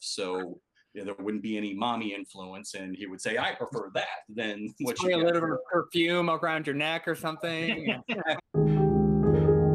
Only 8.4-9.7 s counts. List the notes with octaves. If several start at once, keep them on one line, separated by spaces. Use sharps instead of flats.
C#2 C3 D#3 G#4
G4
C#2 C3 D#3
F2 D#3 G#4
A#4
G#4
D#3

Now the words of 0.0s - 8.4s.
So you know, there wouldn't be any mommy influence. And he would say, I prefer that than what Spray a little bit of perfume around your neck or something.